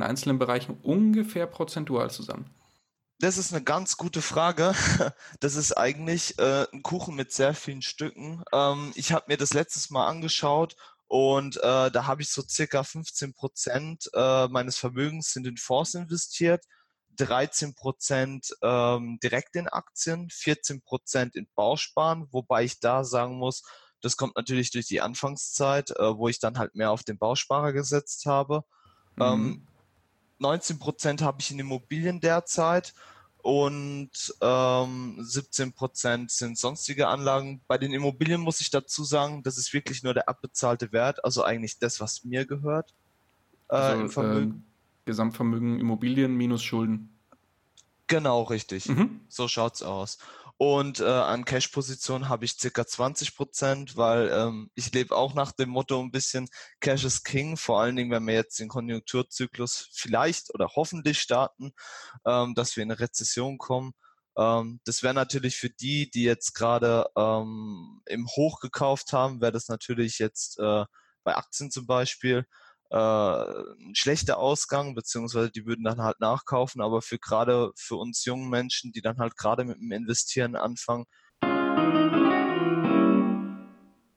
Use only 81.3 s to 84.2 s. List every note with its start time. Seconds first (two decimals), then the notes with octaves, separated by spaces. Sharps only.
81.43 G#3 C#4 F4
81.77 E3 D#4
81.95 D#4
82.13 G#3 C#4 E4
82.25 G4
82.30 F#4
82.49 E3 F4
82.84 G3 A#3 C#4 E4